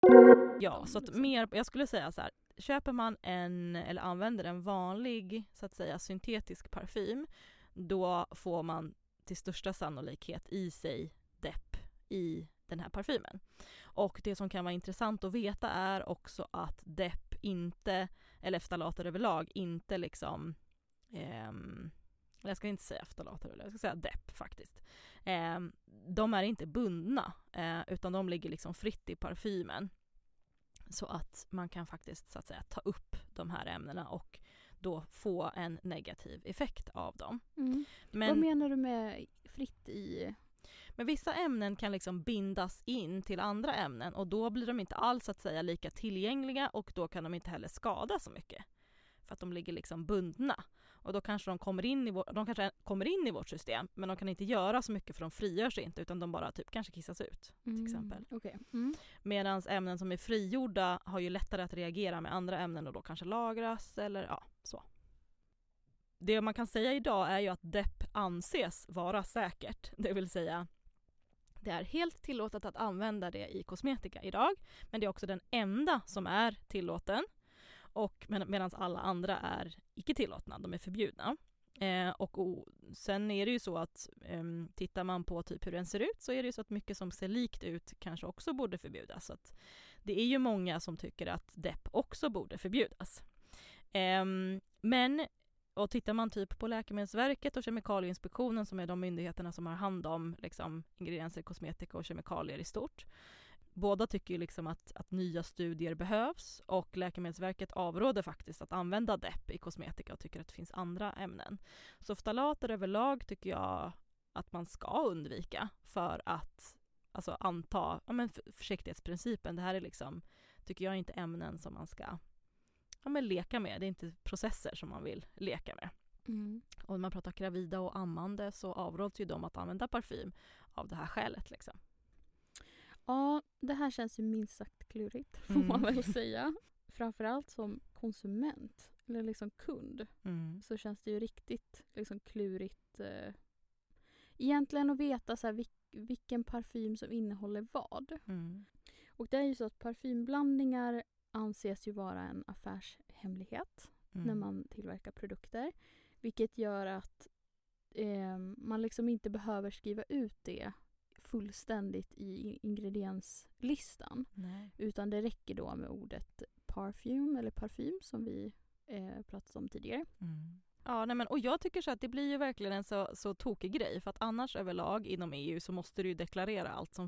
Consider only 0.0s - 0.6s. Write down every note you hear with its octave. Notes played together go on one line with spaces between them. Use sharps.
B3 F#4 A#4 C5